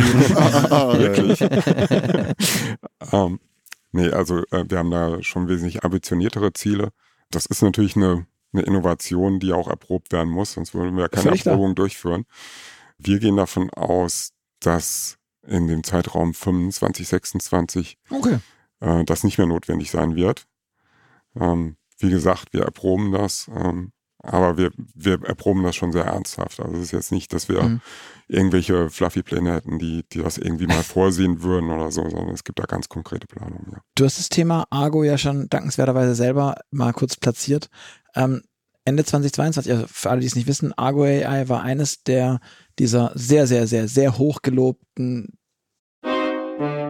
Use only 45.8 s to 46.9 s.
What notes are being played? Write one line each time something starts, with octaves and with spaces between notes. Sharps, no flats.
C4 D#4 F#4 C5
D3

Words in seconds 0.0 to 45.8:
Wirklich. ähm, nee, also äh, wir haben da schon wesentlich ambitioniertere Ziele. Das ist natürlich eine, eine Innovation, die auch erprobt werden muss, sonst würden wir ja keine Erprobung durchführen. Wir gehen davon aus, dass in dem Zeitraum 25, 26 okay. äh, das nicht mehr notwendig sein wird. Ähm, wie gesagt, wir erproben das, ähm, aber wir, wir erproben das schon sehr ernsthaft. Also es ist jetzt nicht, dass wir mhm. irgendwelche fluffy Pläne hätten, die, die das irgendwie mal vorsehen würden oder so, sondern es gibt da ganz konkrete Planungen. Ja. Du hast das Thema Argo ja schon dankenswerterweise selber mal kurz platziert. Ähm, Ende 2022, also für alle, die es nicht wissen, Argo AI war eines der dieser sehr, sehr, sehr, sehr hochgelobten